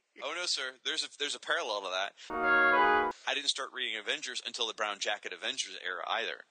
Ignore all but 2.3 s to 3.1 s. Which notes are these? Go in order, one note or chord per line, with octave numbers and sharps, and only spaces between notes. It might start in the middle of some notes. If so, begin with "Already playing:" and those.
Already playing: A#3 D#4 F#4
C#5 F5
G#4 B4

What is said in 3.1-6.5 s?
I didn't start reading Avengers until the Brown Jacket Avengers era either.